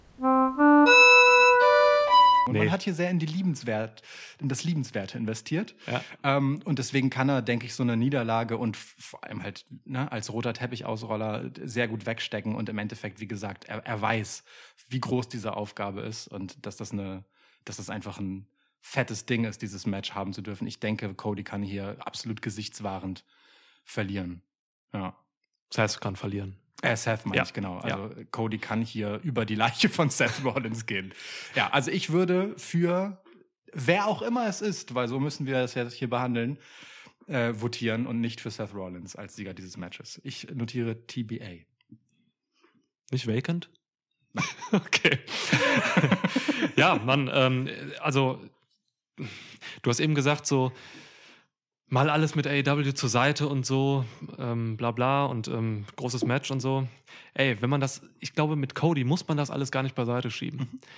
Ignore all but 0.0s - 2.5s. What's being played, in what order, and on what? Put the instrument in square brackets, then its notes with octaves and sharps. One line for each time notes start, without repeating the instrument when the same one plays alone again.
[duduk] C4
D4
[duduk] B4 [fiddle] E6
[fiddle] D5
B5